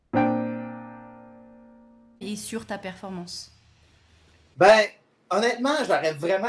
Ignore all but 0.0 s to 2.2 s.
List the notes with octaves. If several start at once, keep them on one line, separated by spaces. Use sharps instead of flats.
A#2 C4 D4 G5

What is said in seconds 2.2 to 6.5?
et sur ta performance? Ben, honnêtement, j'aurais vraiment